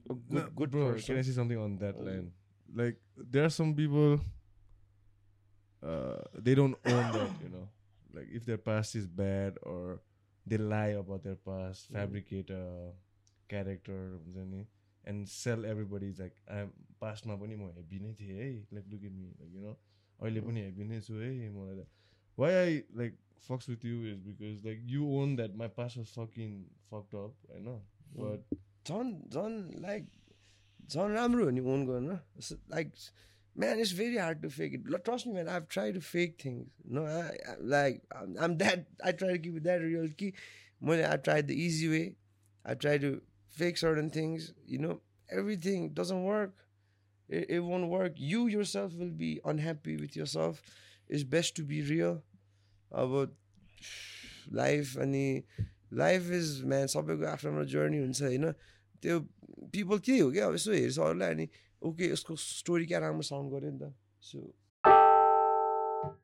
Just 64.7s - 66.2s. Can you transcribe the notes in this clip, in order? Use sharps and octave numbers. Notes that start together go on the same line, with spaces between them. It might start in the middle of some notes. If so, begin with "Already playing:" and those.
G4 A4 D#5 G5 A5 E6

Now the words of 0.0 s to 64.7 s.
a good No, good bro, person Can I say something on that line? Like, there are some people, uh, they don't own that, you know. Like, if their past is bad or they lie about their past, fabricate a character, हुन्छ नि, and sell everybody like, I'm past मा पनि म heavy नै थिएँ है, like, look at me, like, you know, अहिले पनि हेभी नै छु है, मलाई त- Why I, like, fucks with you is because, like, you own that my past was fucking fucked up, I know, but झन् झन् लाइक झन् राम्रो हो नि ओन गर्न। Like man it's very hard to fake it trust me man I try to fake things no like um that I try to give that real कि मैले I try the easy way I try to fake certain things you know everything doesn't work. It, won't work. You yourself will be unhappy with yourself. It's best to be real about life. अनि life is man सबैको आफ्नो आफ्नो journey हुन्छ होइन? त्यो people त्यही हो क्या? अब यसो हेर्छ अरूलाई अनि ओके यसको स्टोरी क्या राम्रो साउन्ड गऱ्यो नि त। So